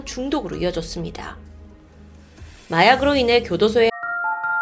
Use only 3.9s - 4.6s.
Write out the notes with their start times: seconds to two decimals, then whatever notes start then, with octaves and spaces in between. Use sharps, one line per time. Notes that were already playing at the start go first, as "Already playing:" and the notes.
Already playing: F5 D6 E6 A#6
4.03 F6
4.24 A5
4.44 F6